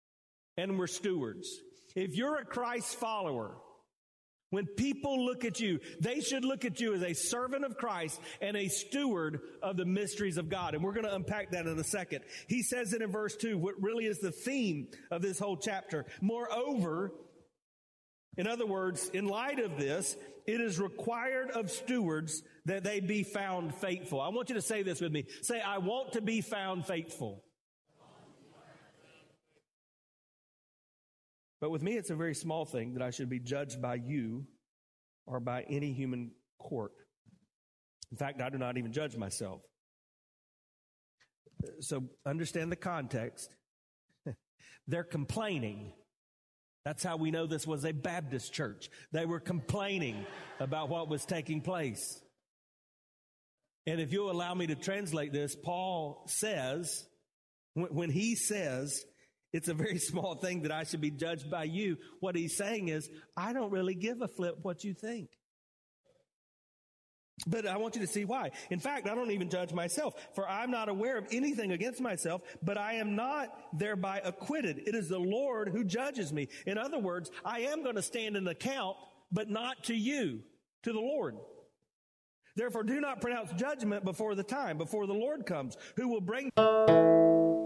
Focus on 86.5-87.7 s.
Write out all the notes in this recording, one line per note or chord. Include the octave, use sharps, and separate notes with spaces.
A3
E3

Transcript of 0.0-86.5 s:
and we're stewards. If you're a Christ follower, when people look at you, they should look at you as a servant of Christ and a steward of the mysteries of God. And we're going to unpack that in a second. He says it in verse 2, what really is the theme of this whole chapter. Moreover, in other words, in light of this, it is required of stewards that they be found faithful. I want you to say this with me. Say, I want to be found faithful. But with me, it's a very small thing that I should be judged by you or by any human court. In fact, I do not even judge myself. So understand the context. They're complaining that's how we know this was a Baptist church. They were complaining about what was taking place. And if you'll allow me to translate this, Paul says, when he says, it's a very small thing that I should be judged by you, what he's saying is, I don't really give a flip what you think. But I want you to see why. In fact, I don't even judge myself, for I'm not aware of anything against myself, but I am not thereby acquitted. It is the Lord who judges me. In other words, I am going to stand an account, but not to you, to the Lord. Therefore, do not pronounce judgment before the time, before the Lord comes, who will bring